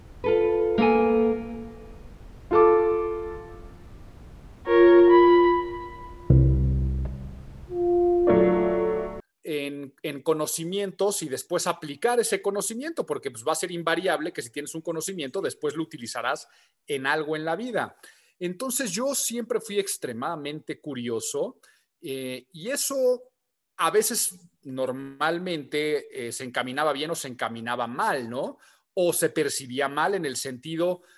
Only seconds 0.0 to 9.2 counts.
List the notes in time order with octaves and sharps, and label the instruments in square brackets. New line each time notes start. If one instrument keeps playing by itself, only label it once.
[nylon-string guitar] F4 A4 B4
A#3 B3 A4 G#5
[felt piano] F4 A4 D6
[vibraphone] F4 [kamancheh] A#4 C#5
[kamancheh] B5
[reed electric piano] C2
[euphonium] F4
[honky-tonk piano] F#3 A3 D4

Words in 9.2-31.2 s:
en, conocimientos y después aplicar ese conocimiento, porque pues, va a ser invariable que si tienes un conocimiento, después lo utilizarás en algo en la vida. Entonces yo siempre fui extremadamente curioso eh, y eso a veces normalmente eh, se encaminaba bien o se encaminaba mal, ¿no? O se percibía mal en el sentido